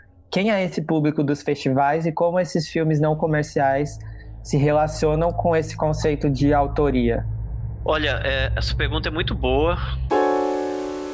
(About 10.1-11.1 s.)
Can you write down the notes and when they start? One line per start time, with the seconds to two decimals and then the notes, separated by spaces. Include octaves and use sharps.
10.11 D4 F#4 A4 C5 C#5 G#5